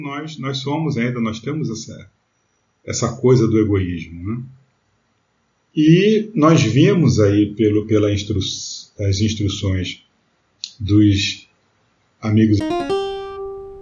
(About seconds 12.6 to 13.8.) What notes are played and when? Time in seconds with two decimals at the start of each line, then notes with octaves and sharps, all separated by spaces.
12.61 D#4
12.70 F4
12.80 C#4
12.90 G4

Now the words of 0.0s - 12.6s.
nós, nós somos ainda, nós temos essa, essa coisa do egoísmo. Né? E nós vimos aí pelo, pela instru instruções dos amigos